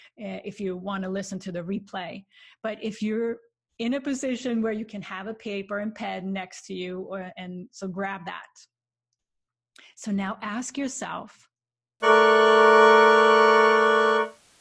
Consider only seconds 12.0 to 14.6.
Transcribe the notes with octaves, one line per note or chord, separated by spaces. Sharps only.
A3 A#4 D5 C#6 F#6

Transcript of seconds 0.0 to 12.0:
uh, if you want to listen to the replay. But if you're in a position where you can have a paper and pen next to you, or, and so grab that. So now ask yourself,